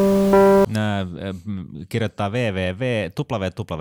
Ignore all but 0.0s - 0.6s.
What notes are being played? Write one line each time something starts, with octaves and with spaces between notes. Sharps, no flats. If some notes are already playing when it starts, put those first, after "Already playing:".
Already playing: G3
G3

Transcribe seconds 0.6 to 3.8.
Nää, kirjoittaa www,